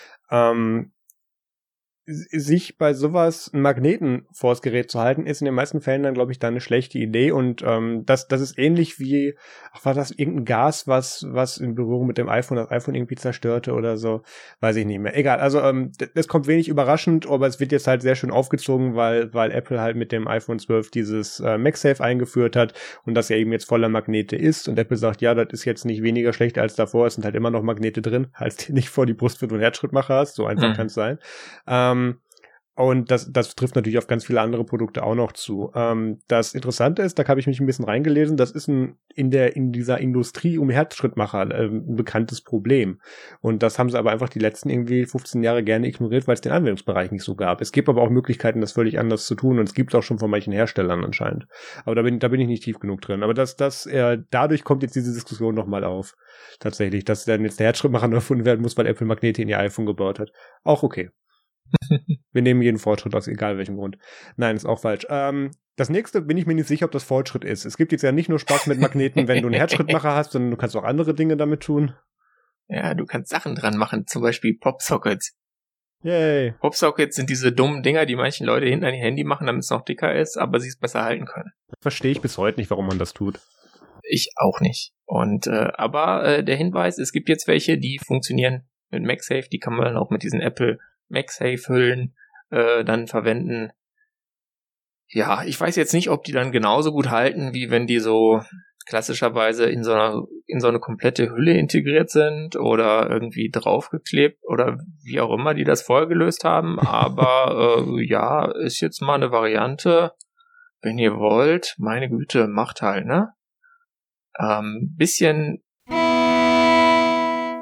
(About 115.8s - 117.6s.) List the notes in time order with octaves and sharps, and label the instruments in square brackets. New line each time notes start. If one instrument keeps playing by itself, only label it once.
[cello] B3 E4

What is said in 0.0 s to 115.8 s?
Ähm, sich bei sowas einen Magneten vors Gerät zu halten, ist in den meisten Fällen dann, glaube ich, da eine schlechte Idee. Und ähm, das, das ist ähnlich wie, ach, war das irgendein Gas, was, was in Berührung mit dem iPhone das iPhone irgendwie zerstörte oder so? Weiß ich nicht mehr. Egal, also ähm, das kommt wenig überraschend, aber es wird jetzt halt sehr schön aufgezogen, weil, weil Apple halt mit dem iPhone 12 dieses äh, MagSafe eingeführt hat und das ja eben jetzt voller Magnete ist. Und Apple sagt, ja, das ist jetzt nicht weniger schlecht als davor, es sind halt immer noch Magnete drin, halt nicht vor die Brust, wenn du einen Herzschrittmacher hast, so einfach mhm. kann es sein. Ähm, und das, das trifft natürlich auf ganz viele andere Produkte auch noch zu. Ähm, das Interessante ist, da habe ich mich ein bisschen reingelesen, das ist ein, in der in dieser Industrie um Herzschrittmacher äh, ein bekanntes Problem. Und das haben sie aber einfach die letzten irgendwie 15 Jahre gerne ignoriert, weil es den Anwendungsbereich nicht so gab. Es gibt aber auch Möglichkeiten, das völlig anders zu tun und es gibt auch schon von manchen Herstellern anscheinend. Aber da bin, da bin ich nicht tief genug drin. Aber das, das, äh, dadurch kommt jetzt diese Diskussion nochmal auf. Tatsächlich, dass dann jetzt der Herzschrittmacher erfunden werden muss, weil Apple Magnete in ihr iPhone gebaut hat. Auch okay. Wir nehmen jeden Fortschritt aus egal welchem Grund. Nein, ist auch falsch. Ähm, das nächste bin ich mir nicht sicher, ob das Fortschritt ist. Es gibt jetzt ja nicht nur Spaß mit Magneten, wenn du einen Herzschrittmacher hast, sondern du kannst auch andere Dinge damit tun. Ja, du kannst Sachen dran machen, zum Beispiel Popsockets. Yay. Popsockets sind diese dummen Dinger, die manchen Leute hinter ihr Handy machen, damit es noch dicker ist, aber sie es besser halten können. Verstehe ich bis heute nicht, warum man das tut. Ich auch nicht. Und äh, aber äh, der Hinweis, es gibt jetzt welche, die funktionieren mit MagSafe, die kann man dann auch mit diesen Apple MagSafe-Hüllen äh, dann verwenden. Ja, ich weiß jetzt nicht, ob die dann genauso gut halten, wie wenn die so klassischerweise in so einer in so eine komplette Hülle integriert sind oder irgendwie draufgeklebt oder wie auch immer die das vorher gelöst haben. Aber äh, ja, ist jetzt mal eine Variante. Wenn ihr wollt, meine Güte, macht halt, ne? Ähm, bisschen